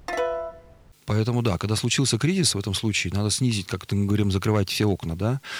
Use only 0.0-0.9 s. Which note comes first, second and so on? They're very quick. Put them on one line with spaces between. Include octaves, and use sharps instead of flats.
F4 E5 B4